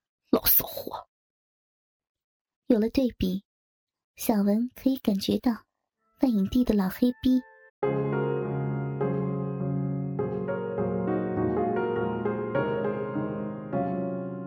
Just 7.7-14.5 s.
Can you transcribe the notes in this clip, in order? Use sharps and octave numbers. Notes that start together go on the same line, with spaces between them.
C#3 F3 G#3 G#4 C5
F#4 A#4
C#3 F3 G#3
C#3 F#3 G#4 C5
C#3 F#3
A#2 F#3 G#4 C5
A#4 C#5
A#2 F#3 G#4 C5
D#4 F#4
A#2 F3 G#3 D#4 F#4
F4 G#4
F#4 A#4
A#2 F3 G#3 F#4 A#4
G#4 C5
C3 D#3 G#3 A#4 C#5
G#4 C5
C3 D#3 G#3
C3 F#3 C#4 F4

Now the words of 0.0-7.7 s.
老骚货。有了对比，小文可以感觉到万影帝的老黑逼。